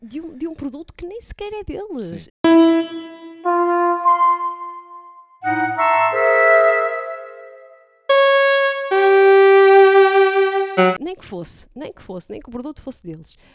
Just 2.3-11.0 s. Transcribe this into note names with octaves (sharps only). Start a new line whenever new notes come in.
E4
F4
C6
A2 D#4 F#5
E5 A5 A#5 C6 C#6 E6
G#4 A#4 C5 E5
C#5
G4
F#3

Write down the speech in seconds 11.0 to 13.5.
nem que fosse, nem que fosse, nem que o produto fosse deles.